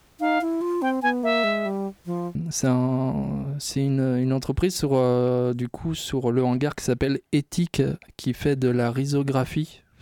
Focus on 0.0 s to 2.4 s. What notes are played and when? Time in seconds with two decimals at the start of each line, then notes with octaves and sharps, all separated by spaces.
0.20 D#4 F5
0.41 E4
0.61 F4
0.82 C4 G5
1.02 B3 G#5
1.23 A#3 E5
1.44 G#3
1.65 G3
2.06 F3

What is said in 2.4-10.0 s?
un- une, une entreprise sur, du coup, sur le hangar qui s'appelle Ethic, qui fait de la risographie.